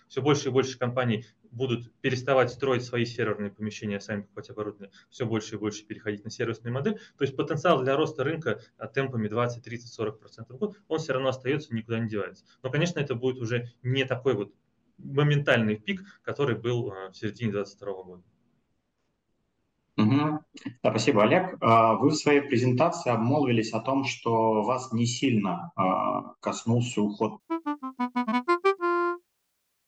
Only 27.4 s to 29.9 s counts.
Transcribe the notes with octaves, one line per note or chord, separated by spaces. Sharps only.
E4
D4
C4
B3
B3
A3
B3
F4
G4
F4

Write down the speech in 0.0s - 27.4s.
все больше и больше компаний будут переставать строить свои серверные помещения, сами покупать оборудование, все больше и больше переходить на сервисную модель. То есть потенциал для роста рынка темпами 20, 30, 40% в год, он все равно остается, никуда не девается. Но, конечно, это будет уже не такой вот моментальный пик, который был э, в середине 2022 года. Угу. Да, спасибо, Олег. А, вы в своей презентации обмолвились о том, что вас не сильно а, коснулся уход